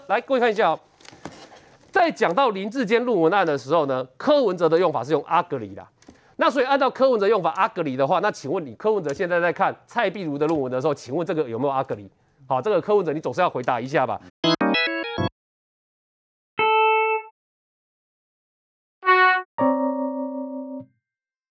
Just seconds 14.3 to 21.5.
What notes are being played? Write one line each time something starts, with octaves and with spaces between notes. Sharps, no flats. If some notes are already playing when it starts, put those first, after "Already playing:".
E3 D#4 E4 C6 F#6 G#6
G3 A#3 C#4 D#4
B4 E5 G#5 E6
E4 C#5
A#4 G#5
G2 B2 F3 E4 C#6
A4
F#4
C4 C#5 D5 A#5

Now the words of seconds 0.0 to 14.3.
来，各位看一下哦，在讲到林志坚论文案的时候呢，柯文哲的用法是用 ugly 的。那所以按照柯文哲用法阿格里的话，那请问你柯文哲现在在看蔡壁如的论文的时候，请问这个有没有阿格里好，这个柯文哲你总是要回答一下吧。